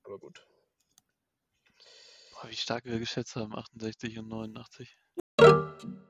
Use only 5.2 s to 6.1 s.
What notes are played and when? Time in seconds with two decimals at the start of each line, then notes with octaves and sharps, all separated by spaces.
5.39 C#5
5.42 A#4
5.44 E5
5.47 G4
5.49 G#5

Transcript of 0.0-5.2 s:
Aber gut. Boah, wie stark wir geschätzt haben, 68 und 89.